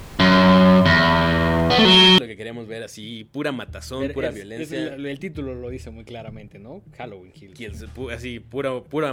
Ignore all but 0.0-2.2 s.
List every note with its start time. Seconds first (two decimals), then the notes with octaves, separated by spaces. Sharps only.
0.20 F#2
0.85 E2
1.70 B3
1.78 A3
1.85 F#3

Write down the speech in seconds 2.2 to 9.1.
lo que queríamos ver, así pura matazón, Pero pura es- violencia. es el, el título lo dice muy claramente, ¿no? Halloween Kills. Así, pura, pura